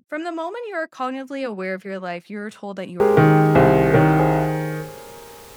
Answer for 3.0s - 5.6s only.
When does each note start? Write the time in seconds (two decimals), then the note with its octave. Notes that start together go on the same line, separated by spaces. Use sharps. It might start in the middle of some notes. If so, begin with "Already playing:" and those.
Already playing: G#3 G4 G#4 A#4 C5
3.17 D#3
3.55 C2 G#4 C5
3.93 D#3 A#4 C#5
4.19 G#4 C5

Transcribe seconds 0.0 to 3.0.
From the moment you are cognitively aware of your life, you are told that you